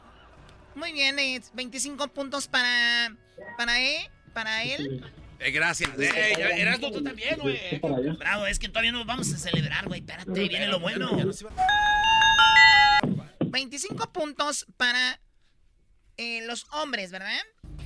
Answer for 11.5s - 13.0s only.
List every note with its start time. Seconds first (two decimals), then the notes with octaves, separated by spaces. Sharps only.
11.58 F#5
11.69 G#5 G#6
11.86 G#6
12.03 A5 F7
12.22 G#6
12.38 A5 F6
12.56 B6
12.73 G#5 B6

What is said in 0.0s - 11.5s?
Muy bien, eh, 25 puntos para, para, E, para él. Eh, gracias. Eh, Erasmo, tú también, güey. Bravo, es que todavía no vamos a celebrar, güey. Espérate, viene lo bueno.